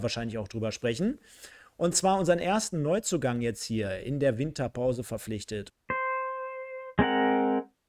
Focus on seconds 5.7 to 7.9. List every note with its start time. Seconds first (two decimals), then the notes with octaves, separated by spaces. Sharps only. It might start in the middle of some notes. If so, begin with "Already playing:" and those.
5.90 C5
6.99 G#3 C4 A#4 F#5